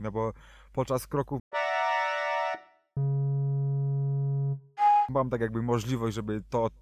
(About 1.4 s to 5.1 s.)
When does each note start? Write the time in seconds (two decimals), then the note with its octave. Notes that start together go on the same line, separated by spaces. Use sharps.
1.54 D5 E5 F#5 A#5
2.97 C#3
4.79 G#5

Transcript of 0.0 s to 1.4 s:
no bo podczas kroków